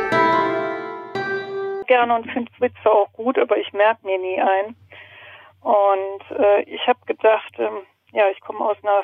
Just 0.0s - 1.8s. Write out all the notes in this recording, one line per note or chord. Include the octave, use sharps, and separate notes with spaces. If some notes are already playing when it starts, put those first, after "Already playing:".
Already playing: G4 A4
E4
F4
G4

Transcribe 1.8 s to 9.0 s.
gerne und finde Witze auch gut, aber ich merke mir nie ein. Und äh, ich habe gedacht, ähm, ja, ich komme aus einer